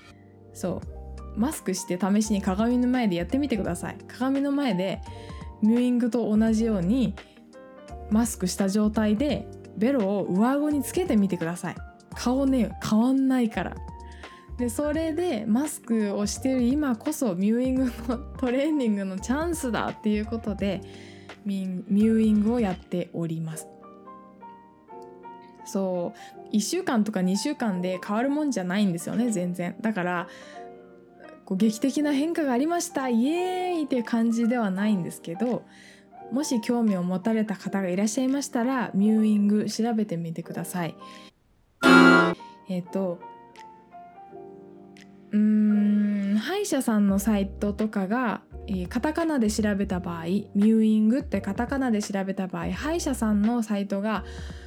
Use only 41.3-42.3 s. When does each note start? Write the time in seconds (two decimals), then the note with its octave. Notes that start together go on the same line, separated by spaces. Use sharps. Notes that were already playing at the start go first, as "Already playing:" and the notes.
41.83 A2 F3 C4 E4 F#4 G#4 A5 F6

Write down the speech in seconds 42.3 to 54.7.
えっ、ー、とうーん歯医者さんのサイトとかが、え、カタカナで調べた場合ミューイングってカタカナで調べた場合歯医者さんのサイトが